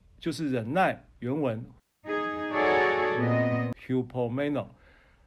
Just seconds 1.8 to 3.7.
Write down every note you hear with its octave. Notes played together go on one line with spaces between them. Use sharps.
D#4 G#4
D#4 F#4 G#4 A4 C#5 D5
A#2 B3 C4 D#5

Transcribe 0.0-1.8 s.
就是忍耐，原文